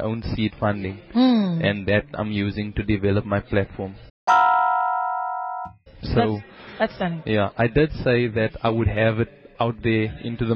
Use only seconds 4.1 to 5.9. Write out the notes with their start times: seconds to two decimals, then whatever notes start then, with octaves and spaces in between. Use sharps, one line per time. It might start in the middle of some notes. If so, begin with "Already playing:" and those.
4.27 F5 F#5 A#5 B5 E6 F6